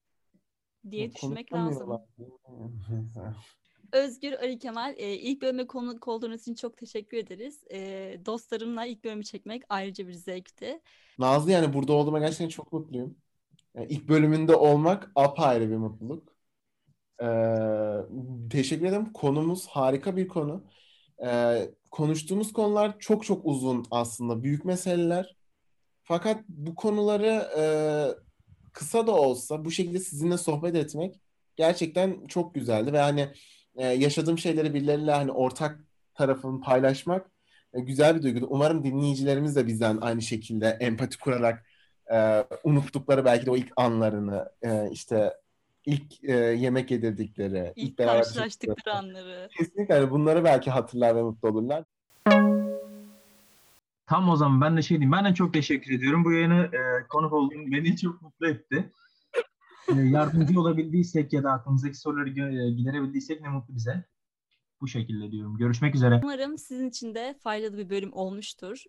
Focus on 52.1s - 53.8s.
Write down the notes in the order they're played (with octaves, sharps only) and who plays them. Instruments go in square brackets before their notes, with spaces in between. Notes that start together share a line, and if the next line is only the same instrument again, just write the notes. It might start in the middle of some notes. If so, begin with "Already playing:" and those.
[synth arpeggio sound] G#3 C#5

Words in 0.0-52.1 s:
diye düşünmek lazım. Özgür Ali Kemal e, ilk bölüme konuk olduğunuz için çok teşekkür ederiz. E, dostlarımla ilk bölümü çekmek ayrıca bir zevkti. Nazlı yani burada olduğuma gerçekten çok mutluyum. Yani ilk bölümünde olmak apayrı bir mutluluk. Ee, teşekkür ederim. Konumuz harika bir konu. Ee, konuştuğumuz konular çok çok uzun aslında. Büyük meseleler. Fakat bu konuları e, kısa da olsa bu şekilde sizinle sohbet etmek gerçekten çok güzeldi ve hani e, yaşadığım şeyleri birileriyle hani ortak tarafını paylaşmak e, güzel bir duyguydu. Umarım dinleyicilerimiz de bizden aynı şekilde empati kurarak e, unuttukları belki de o ilk anlarını e, işte ilk e, yemek yedirdikleri, İlk ilk beraber karşılaştıkları anları. kesinlikle hani bunları belki hatırlar ve mutlu olurlar.